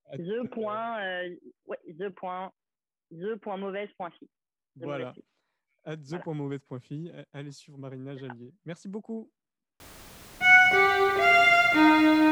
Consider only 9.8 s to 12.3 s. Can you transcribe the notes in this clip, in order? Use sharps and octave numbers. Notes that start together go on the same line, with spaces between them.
F#5
G4
F5
D#4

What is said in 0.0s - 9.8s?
The point, euh, ouais, the point, the point mauvaise point. The Voilà. mauvaise at the.mauvaise.fille. Allez suivre Marina Jallier. Merci beaucoup.